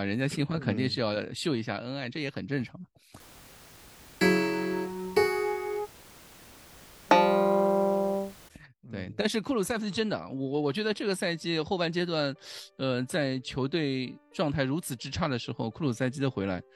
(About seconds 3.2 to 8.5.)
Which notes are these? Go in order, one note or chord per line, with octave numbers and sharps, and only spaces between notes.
C#3 F#3 E4
F#4 G#4
F3 G3